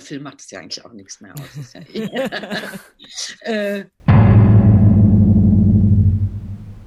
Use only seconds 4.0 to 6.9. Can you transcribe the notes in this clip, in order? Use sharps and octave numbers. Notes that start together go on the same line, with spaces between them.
G#1 F#2 A2 G#3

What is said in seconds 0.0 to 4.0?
Phil macht es ja eigentlich auch nichts mehr aus. Ja, äh,